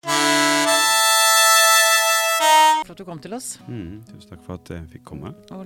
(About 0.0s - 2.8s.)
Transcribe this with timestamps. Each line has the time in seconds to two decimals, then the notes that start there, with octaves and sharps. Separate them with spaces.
0.06 D3 E4
0.67 E5 A5
2.40 D#4